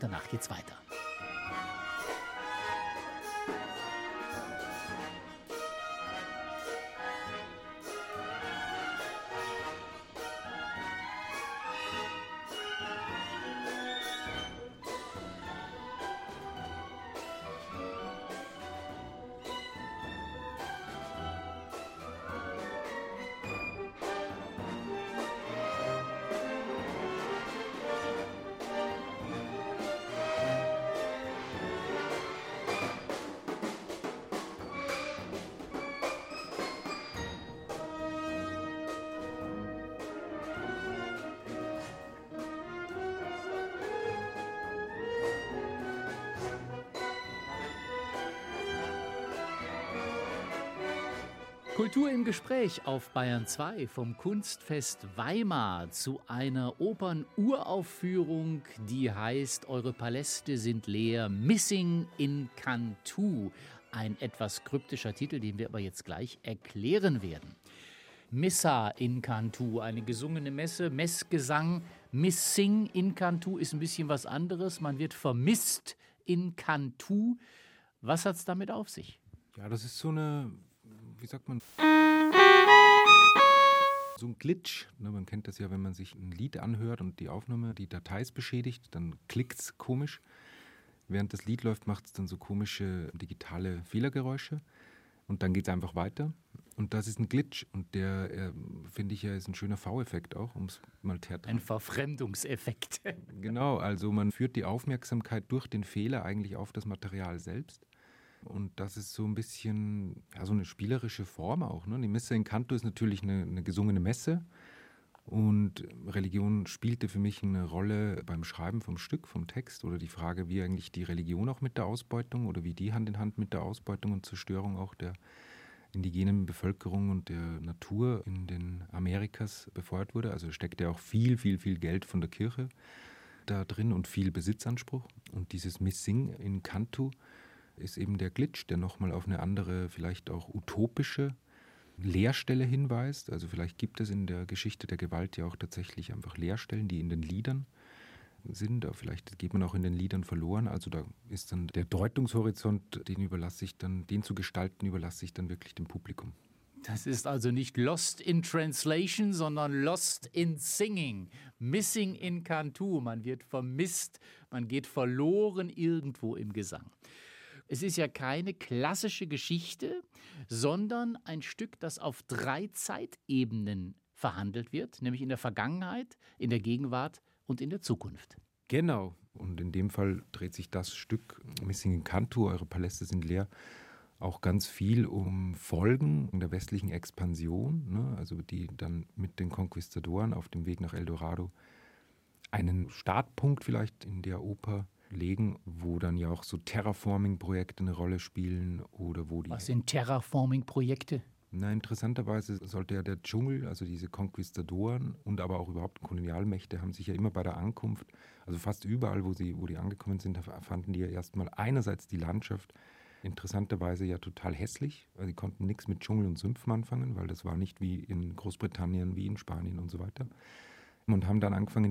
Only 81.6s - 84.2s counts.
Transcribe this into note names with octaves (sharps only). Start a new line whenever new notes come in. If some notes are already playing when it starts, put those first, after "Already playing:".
D#4
F#4 G4
G#4 B5
D#6
C#5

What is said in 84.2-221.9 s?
so ein Glitch. Ne, man kennt das ja, wenn man sich ein Lied anhört und die Aufnahme, die Datei ist beschädigt, dann klickt es komisch. Während das Lied läuft, macht es dann so komische digitale Fehlergeräusche. Und dann geht es einfach weiter. Und das ist ein Glitch. Und der, äh, finde ich ja, ist ein schöner V-Effekt auch, um es mal theatralisch. Ein Verfremdungseffekt. genau, also man führt die Aufmerksamkeit durch den Fehler eigentlich auf das Material selbst. Und das ist so ein bisschen, ja, so eine spielerische Form auch. Ne? Die Messe in Canto ist natürlich eine, eine gesungene Messe. Und Religion spielte für mich eine Rolle beim Schreiben vom Stück, vom Text oder die Frage, wie eigentlich die Religion auch mit der Ausbeutung oder wie die Hand in Hand mit der Ausbeutung und Zerstörung auch der indigenen Bevölkerung und der Natur in den Amerikas befeuert wurde. Also steckt ja auch viel, viel, viel Geld von der Kirche da drin und viel Besitzanspruch. Und dieses Missing in Cantu ist eben der Glitch, der nochmal auf eine andere, vielleicht auch utopische Leerstelle hinweist. Also vielleicht gibt es in der Geschichte der Gewalt ja auch tatsächlich einfach Leerstellen, die in den Liedern sind. Vielleicht geht man auch in den Liedern verloren. Also da ist dann der Deutungshorizont, den überlasse ich dann, den zu gestalten, überlasse ich dann wirklich dem Publikum. Das ist also nicht Lost in Translation, sondern Lost in Singing. Missing in Cantu. Man wird vermisst, man geht verloren irgendwo im Gesang. Es ist ja keine klassische Geschichte, sondern ein Stück, das auf drei Zeitebenen verhandelt wird, nämlich in der Vergangenheit, in der Gegenwart und in der Zukunft. Genau. Und in dem Fall dreht sich das Stück Missing in Cantu, Eure Paläste sind leer, auch ganz viel um Folgen der westlichen Expansion, ne? also die dann mit den Konquistadoren auf dem Weg nach Eldorado einen Startpunkt vielleicht in der Oper legen, wo dann ja auch so Terraforming-Projekte eine Rolle spielen oder wo die. Was sind Terraforming-Projekte? Na, interessanterweise sollte ja der Dschungel, also diese Konquistadoren und aber auch überhaupt Kolonialmächte haben sich ja immer bei der Ankunft, also fast überall, wo sie, wo die angekommen sind, fanden die ja erstmal einerseits die Landschaft interessanterweise ja total hässlich. Also sie konnten nichts mit Dschungel und Sümpfen anfangen, weil das war nicht wie in Großbritannien, wie in Spanien und so weiter und haben dann angefangen,